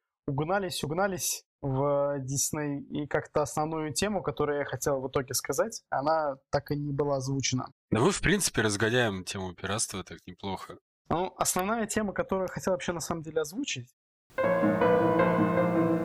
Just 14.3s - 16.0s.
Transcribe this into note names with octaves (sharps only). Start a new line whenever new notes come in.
C5
A#1 C#5
G#2
A#1 B4
E3
A#1 C5
G#2
A#1 C5
E3